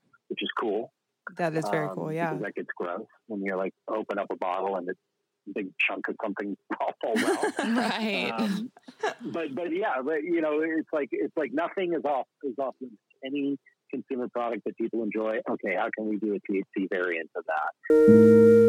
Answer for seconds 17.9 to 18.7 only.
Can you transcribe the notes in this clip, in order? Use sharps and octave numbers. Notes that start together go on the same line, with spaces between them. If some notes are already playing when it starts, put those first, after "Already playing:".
Already playing: D#4 A#4
A2